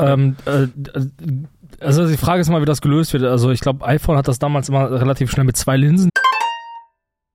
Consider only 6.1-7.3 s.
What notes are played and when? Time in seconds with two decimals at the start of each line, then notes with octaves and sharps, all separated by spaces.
6.16 G6
6.24 C6
6.32 A5
6.40 A#5